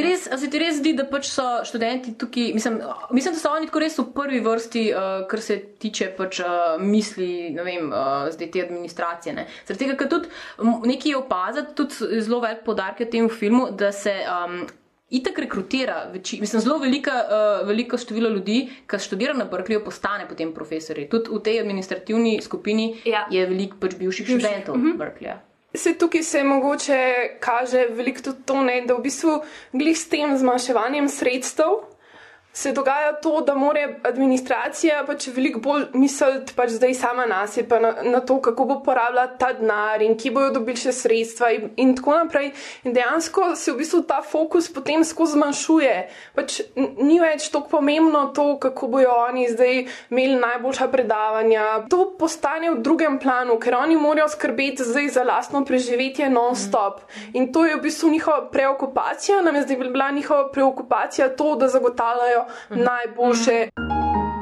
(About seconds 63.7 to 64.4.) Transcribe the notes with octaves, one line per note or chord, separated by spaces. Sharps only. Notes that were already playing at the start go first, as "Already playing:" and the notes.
D#2 F6
G#5
D#3
G#5
G#3 A#5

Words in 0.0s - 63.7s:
res, se ti res zdi, da pač so študenti tukaj, mislim, mislim da so oni tako res v prvi vrsti, uh, kar se tiče pač uh, misli, ne vem, uh, zdaj te administracije. Ne? Zaradi tega, ker tudi nekaj je opaziti, tudi zelo velik podarek je v tem filmu, da se. Um, Itak rekrutira, veči, mislim, zelo velika, uh, veliko število ljudi, ki študira na Berkeleyju, postane potem profesori. Tudi v tej administrativni skupini Ja. je veliko pač bivših študentov uh -huh. Berkeleyja. Se tukaj se mogoče kaže veliko tudi to, ne, da v bistvu glih s tem zmanjševanjem sredstev se dogaja to, da mora administracija pač veliko bolj misliti pač zdaj sama nas in na, na to, kako bo porabljala ta denar in kje bojo dobili še sredstva in, in tako naprej. In dejansko se v bistvu ta fokus potem skozi zmanjšuje. Pač ni več tako pomembno to, kako bojo oni zdaj imeli najboljša predavanja. To postane v drugem planu, ker oni morajo skrbeti zdaj za lastno preživetje non-stop. In to je v bistvu njihova preokupacija, nam je zdaj bila njihova preokupacija to, da zagotavljajo najboljše